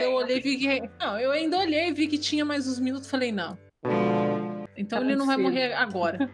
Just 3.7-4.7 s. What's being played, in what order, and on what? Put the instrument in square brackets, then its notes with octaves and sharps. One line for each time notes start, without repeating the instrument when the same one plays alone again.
[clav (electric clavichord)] B2 [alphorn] D3 [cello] F3 G#3